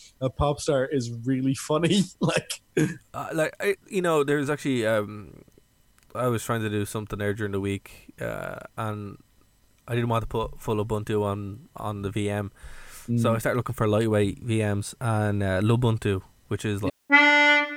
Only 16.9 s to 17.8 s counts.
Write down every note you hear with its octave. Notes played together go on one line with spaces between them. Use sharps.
D4